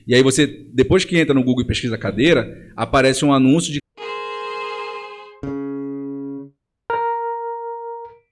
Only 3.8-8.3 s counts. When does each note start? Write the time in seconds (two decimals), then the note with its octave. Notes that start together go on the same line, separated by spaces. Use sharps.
3.98 G#4 A#4 C5
5.43 C#3
6.90 A#4